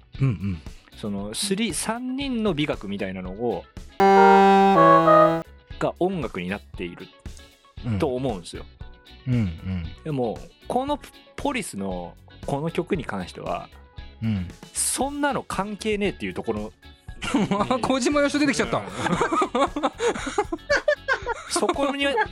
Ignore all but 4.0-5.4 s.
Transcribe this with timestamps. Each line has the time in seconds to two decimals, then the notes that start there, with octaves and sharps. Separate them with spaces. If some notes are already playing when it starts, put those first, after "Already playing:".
Already playing: G3
4.16 A#4
4.76 E3 C#5
5.06 D#5